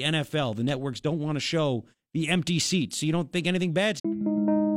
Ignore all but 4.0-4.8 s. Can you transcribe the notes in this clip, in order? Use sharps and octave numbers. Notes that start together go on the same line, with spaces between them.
G#3 E4
G#3
D#4
G#3
D#4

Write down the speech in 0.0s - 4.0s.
NFL, the networks don't want to show the empty seats. So you don't think anything bad's